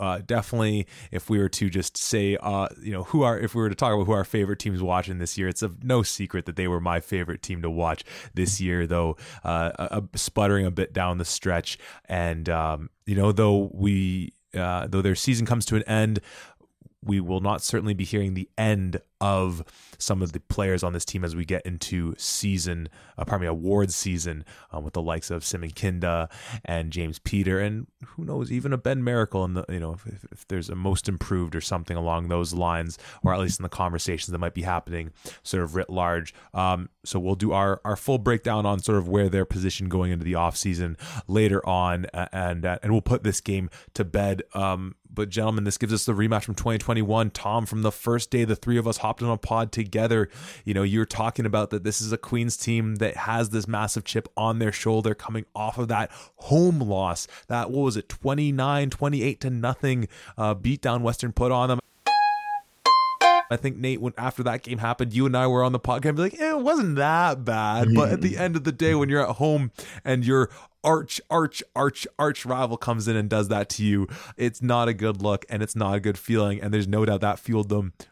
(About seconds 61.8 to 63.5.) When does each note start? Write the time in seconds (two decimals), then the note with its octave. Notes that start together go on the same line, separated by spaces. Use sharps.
62.07 G#5
62.86 C6
63.21 F4 G5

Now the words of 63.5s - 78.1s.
I think Nate, when after that game happened, you and I were on the podcast, be like, eh, it wasn't that bad. But at the end of the day, when you're at home and you're arch, arch, arch, arch rival comes in and does that to you, it's not a good look and it's not a good feeling. And there's no doubt that fueled them